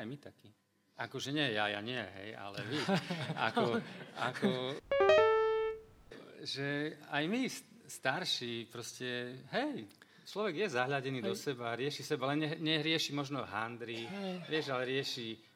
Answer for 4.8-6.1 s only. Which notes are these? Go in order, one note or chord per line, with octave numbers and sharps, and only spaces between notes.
C#5
G4
D#5
A4